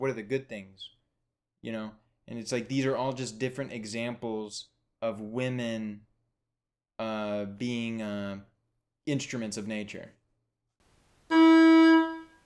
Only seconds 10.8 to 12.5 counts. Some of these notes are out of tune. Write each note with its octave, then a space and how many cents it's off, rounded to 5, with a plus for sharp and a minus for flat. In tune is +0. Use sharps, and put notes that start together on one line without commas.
E4 -25